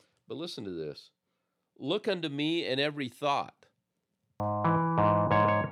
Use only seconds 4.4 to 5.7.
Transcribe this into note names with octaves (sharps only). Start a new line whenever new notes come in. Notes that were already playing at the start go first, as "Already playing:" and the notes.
Already playing: G#2
E3
G#2
G#2 C#5
C#5